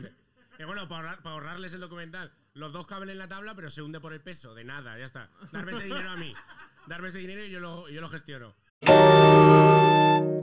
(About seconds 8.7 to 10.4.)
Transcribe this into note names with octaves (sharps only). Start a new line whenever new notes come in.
D#3 F#3 D#4 G4 A#4 A5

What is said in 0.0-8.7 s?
Y bueno, para, ahorrar- para ahorrarles el documental, los dos caben en la tabla, pero se hunde por el peso, de nada, ya está. Darme ese dinero a mí, darme ese dinero y yo lo, yo lo gestiono.